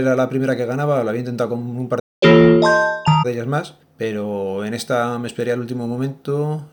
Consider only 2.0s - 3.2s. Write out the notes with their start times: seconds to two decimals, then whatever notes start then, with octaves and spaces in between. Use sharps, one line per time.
2.22 E3 A#3 F4 G4 A4 C#5
2.62 D#5 A5 C6 G6
3.05 D#3 A5 F7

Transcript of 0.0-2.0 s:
era la primera que ganaba, lo había intentado con un par